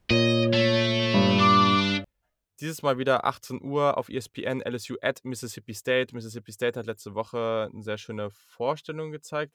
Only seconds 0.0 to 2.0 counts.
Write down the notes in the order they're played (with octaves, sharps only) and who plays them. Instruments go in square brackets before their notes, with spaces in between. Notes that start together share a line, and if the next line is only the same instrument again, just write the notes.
[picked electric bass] A#2 [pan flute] C#5 [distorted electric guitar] D#5
[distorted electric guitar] A3
[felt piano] G2
[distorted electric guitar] D4 [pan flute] D6